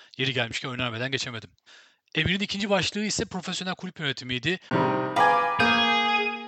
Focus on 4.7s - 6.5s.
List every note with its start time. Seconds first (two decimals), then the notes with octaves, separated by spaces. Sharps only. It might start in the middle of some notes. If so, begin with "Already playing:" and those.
4.71 C3 D#3 G3
5.16 B4 D5 F5 G5 G#5 A#5
5.60 A#3 G#4 G6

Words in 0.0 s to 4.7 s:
Yeri gelmişken önermeden geçemedim. Emir'in ikinci başlığı ise profesyonel kulüp yönetimiydi.